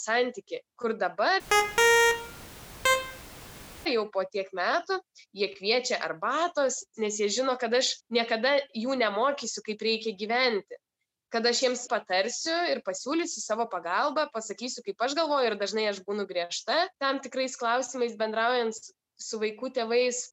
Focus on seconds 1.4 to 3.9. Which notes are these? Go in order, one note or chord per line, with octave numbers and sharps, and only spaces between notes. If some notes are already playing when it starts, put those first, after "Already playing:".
G#4
A#4
C5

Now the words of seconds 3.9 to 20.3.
jau po tiek metų jie kviečia arbatos, nes jie žino, kad aš niekada jų nemokysiu, kaip reikia gyventi kad aš jiems patarsiu ir pasiūlysiu savo pagalbą, pasakysiu, kaip aš galvoju ir dažnai aš būnu griežta tam tikrais klausimais bendraujant su vaikų tėvais,